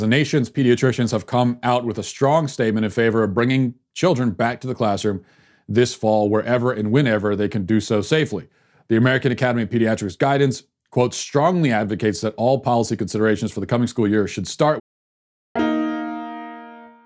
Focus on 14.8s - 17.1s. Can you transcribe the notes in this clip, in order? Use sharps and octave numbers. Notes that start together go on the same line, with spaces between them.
A#3 D#4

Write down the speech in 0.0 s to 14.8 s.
the nation's pediatricians have come out with a strong statement in favor of bringing children back to the classroom this fall, wherever and whenever they can do so safely. The American Academy of Pediatrics guidance, quote, strongly advocates that all policy considerations for the coming school year should start